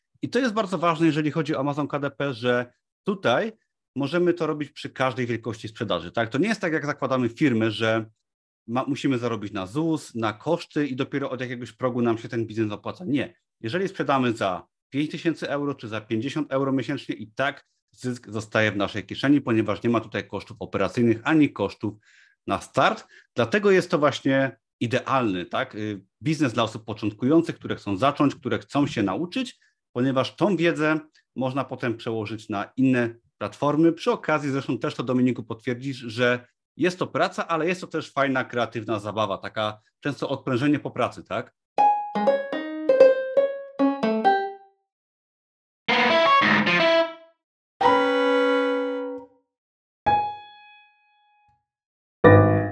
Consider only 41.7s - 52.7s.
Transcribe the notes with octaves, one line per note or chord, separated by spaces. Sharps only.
G#5
G#3
C#5
D#4
C5
C5
C#5
C#4
A3
G4
A#3 B3
E4
C#5
D2 G#2
F3
E4
C#4 B4 G5 A#5 B5
G#5
G#1 G2 B4 D6 A6 A#6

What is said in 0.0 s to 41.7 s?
I to jest bardzo ważne, jeżeli chodzi o Amazon KDP, że tutaj możemy to robić przy każdej wielkości sprzedaży. Tak? To nie jest tak, jak zakładamy firmę, że ma, musimy zarobić na ZUS, na koszty i dopiero od jakiegoś progu nam się ten biznes opłaca. Nie. Jeżeli sprzedamy za 5 tysięcy euro czy za 50 euro miesięcznie i tak zysk zostaje w naszej kieszeni, ponieważ nie ma tutaj kosztów operacyjnych ani kosztów na start. Dlatego jest to właśnie idealny tak? Y, biznes dla osób początkujących, które chcą zacząć, które chcą się nauczyć, ponieważ tą wiedzę można potem przełożyć na inne platformy. Przy okazji, zresztą też to Dominiku potwierdzisz, że jest to praca, ale jest to też fajna, kreatywna zabawa, taka często odprężenie po pracy, tak?